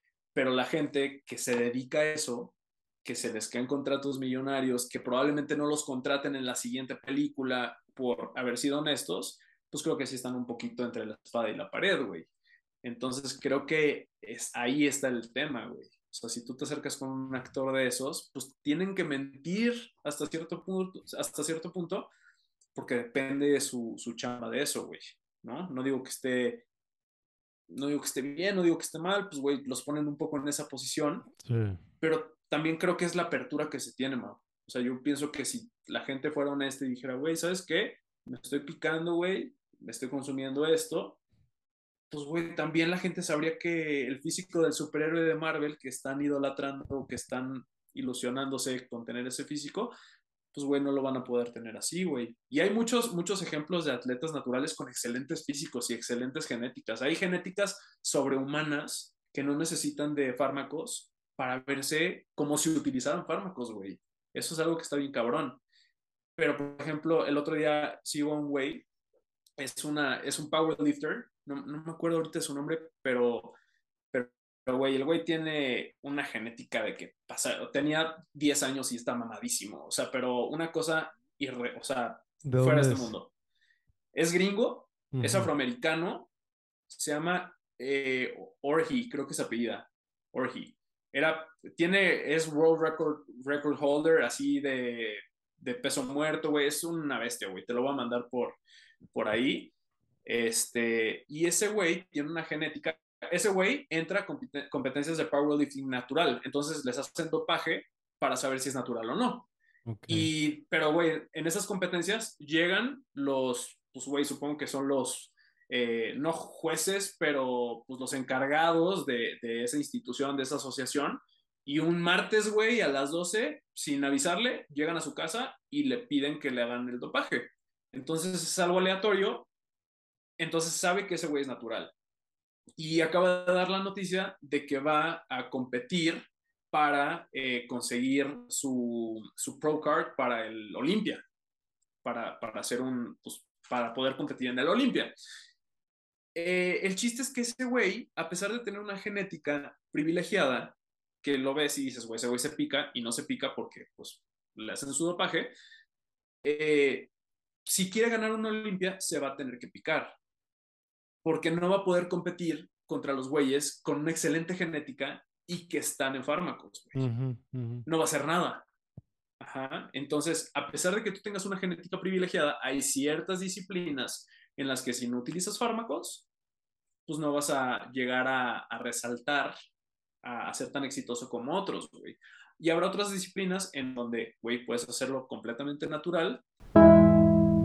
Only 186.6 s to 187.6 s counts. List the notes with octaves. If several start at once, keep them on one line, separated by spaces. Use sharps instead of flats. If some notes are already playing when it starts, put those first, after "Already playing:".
E2 G#2 E3 G#3 E4 E5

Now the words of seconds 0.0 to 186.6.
Pero la gente que se dedica a eso, que se les caen contratos millonarios, que probablemente no los contraten en la siguiente película por haber sido honestos, pues creo que sí están un poquito entre la espada y la pared, güey. Entonces creo que es, ahí está el tema, güey. O sea, si tú te acercas con un actor de esos, pues tienen que mentir hasta cierto punto, hasta cierto punto porque depende de su, su chamba de eso, güey. ¿No? No digo que esté, no digo que esté bien, no digo que esté mal, pues, güey, los ponen un poco en esa posición, Sí. pero también creo que es la apertura que se tiene, man. O sea, yo pienso que si la gente fuera honesta y dijera, güey, ¿sabes qué? Me estoy picando, güey, me estoy consumiendo esto, pues, güey, también la gente sabría que el físico del superhéroe de Marvel que están idolatrando, que están ilusionándose con tener ese físico, pues, güey, no lo van a poder tener así, güey. Y hay muchos, muchos ejemplos de atletas naturales con excelentes físicos y excelentes genéticas. Hay genéticas sobrehumanas que no necesitan de fármacos para verse como si utilizaran fármacos, güey. Eso es algo que está bien cabrón. Pero, por ejemplo, el otro día un güey, es, una, es un powerlifter, no, no me acuerdo ahorita su nombre, pero, pero, pero, güey, el güey tiene una genética de que pasa, tenía 10 años y está mamadísimo, o sea, pero una cosa, irre, o sea, ¿De fuera de este es? mundo. Es gringo, es Ujú. afroamericano, se llama eh, Orhi, creo que es apellida, Orhi. Era, tiene, es world record, record holder, así de, de peso muerto, güey, es una bestia, güey, te lo voy a mandar por, por ahí. Este, y ese güey tiene una genética, ese güey entra a competen- competencias de powerlifting natural, entonces les hacen dopaje para saber si es natural o no. Y, pero, güey, en esas competencias llegan los, pues, güey, supongo que son los, eh, no jueces, pero pues los encargados de, de esa institución, de esa asociación. Y un martes, güey, a las 12, sin avisarle, llegan a su casa y le piden que le hagan el dopaje. Entonces es algo aleatorio, entonces sabe que ese güey es natural. Y acaba de dar la noticia de que va a competir para eh, conseguir su, su Pro Card para el Olimpia, para, para hacer un, pues, para poder competir en el Olimpia. Eh, el chiste es que ese güey, a pesar de tener una genética privilegiada, que lo ves y dices, güey, ese güey se pica y no se pica porque pues le hacen su dopaje, eh, si quiere ganar una Olimpia, se va a tener que picar, porque no va a poder competir contra los güeyes con una excelente genética y que están en fármacos, güey. No va a hacer nada. Ajá. Entonces, a pesar de que tú tengas una genética privilegiada, hay ciertas disciplinas en las que si no utilizas fármacos, pues no vas a llegar a, a resaltar, a, a, ser tan exitoso como otros, güey. Y habrá otras disciplinas en donde, güey, puedes hacerlo completamente natural.